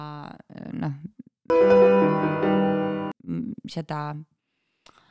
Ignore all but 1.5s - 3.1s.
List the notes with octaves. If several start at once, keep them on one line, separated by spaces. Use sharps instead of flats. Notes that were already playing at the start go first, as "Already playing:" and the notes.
Already playing: E4 B4
G3
B4
G3
D#3
D#3
G3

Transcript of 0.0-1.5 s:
mm -hmm. noh,